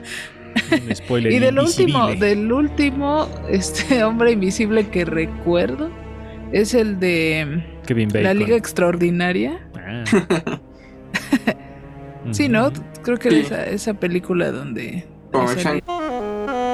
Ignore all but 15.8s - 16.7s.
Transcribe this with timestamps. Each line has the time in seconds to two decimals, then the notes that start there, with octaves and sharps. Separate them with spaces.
15.88 F4
15.99 D#4
16.10 B3
16.20 G#3
16.47 C#4
16.52 B3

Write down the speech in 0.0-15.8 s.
Un spoiler Y del último, invisible. del último, este hombre invisible que recuerdo es el de Kevin Bacon. La Liga Extraordinaria. Ah. Sí, ¿no? Creo que Sí. esa, esa película donde Con Sean.